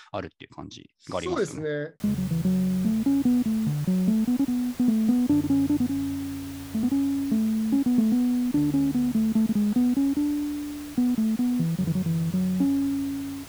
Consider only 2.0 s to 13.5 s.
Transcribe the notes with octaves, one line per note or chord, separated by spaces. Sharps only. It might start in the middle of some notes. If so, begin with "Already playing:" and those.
E2 C#3 G#3
F#3
E3
F#3
A3
C#4
B3
A3
D3
F#3
A3
B3
C#4
B3
B3
A3
B3
F#2 D3 D4
D4
C#4
D4
B3
C#4
A3
B3
C#4
A3
C#4
B3
A3
B3
D2 D3 D4
C#4
B3
A3
A3
A3
G#3
B3
C#4
D4
B3
A3
B3
E3
F#2 D3 F#3
E3
F#3
E3
F#3
C#4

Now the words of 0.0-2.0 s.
あるっていう感じがありますね。そうですね。